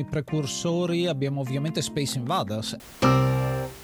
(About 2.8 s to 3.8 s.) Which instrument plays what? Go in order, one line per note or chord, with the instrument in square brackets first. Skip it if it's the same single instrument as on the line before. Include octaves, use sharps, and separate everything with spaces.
[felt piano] C2 E6 [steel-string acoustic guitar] C4 A#4 D5